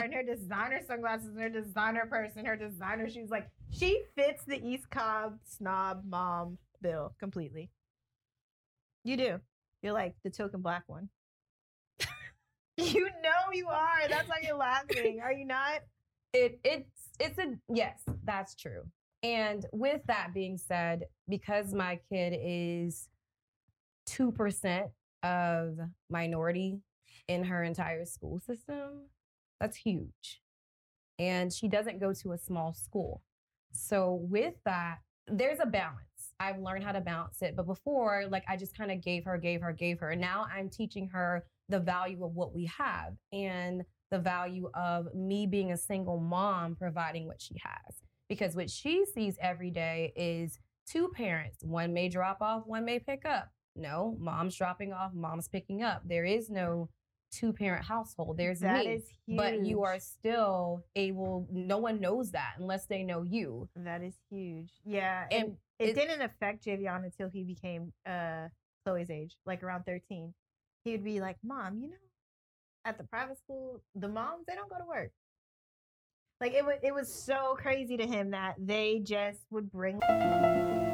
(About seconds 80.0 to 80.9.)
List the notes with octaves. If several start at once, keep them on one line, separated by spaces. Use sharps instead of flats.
F5
A2 E5
F5
F3
F5
F3 E5
F3
A2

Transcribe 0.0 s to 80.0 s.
and her designer sunglasses and her designer purse and her designer shoes. Like she fits the East Cobb snob mom bill completely. You do. You're like the token black one. you know you are. That's why you're laughing. Are you not? it it's it's a yes that's true and with that being said because my kid is 2% of minority in her entire school system that's huge. And she doesn't go to a small school. So with that there's a balance. I've learned how to balance it. But before like i just kind of gave her gave her gave her. Now i'm teaching her the value of what we have and the value of me being a single mom providing what she has. Because what she sees every day is two parents. One may drop off, one may pick up. No, mom's dropping off, mom's picking up. There is no two parent household. There's That me. is huge. But you are still able, no one knows that unless they know you. That is huge. Yeah. And, it, it- didn't affect Javion until he became uh Chloe's age, like around 13. He would be like, Mom, you know, at the private school, the moms, they don't go to work. Like it was it was so crazy to him that they just would bring